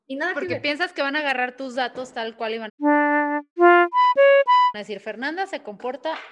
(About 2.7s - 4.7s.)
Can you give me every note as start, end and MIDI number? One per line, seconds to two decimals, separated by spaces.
2.81 3.37 62
3.58 3.82 65
3.93 4.11 83
4.17 4.41 73
4.47 4.67 83